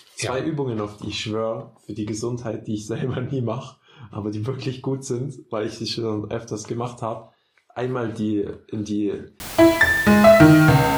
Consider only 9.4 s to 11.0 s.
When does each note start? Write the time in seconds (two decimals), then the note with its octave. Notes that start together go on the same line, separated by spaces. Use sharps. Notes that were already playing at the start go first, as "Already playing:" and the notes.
9.58 E4
9.81 A6
10.07 G#3
10.24 E5
10.40 D#3
10.68 C#2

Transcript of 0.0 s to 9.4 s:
Zwei Ja. Übungen, auf die ich schwöre, für die Gesundheit, die ich selber nie mache, aber die wirklich gut sind, weil ich sie schon öfters gemacht habe. Einmal die in die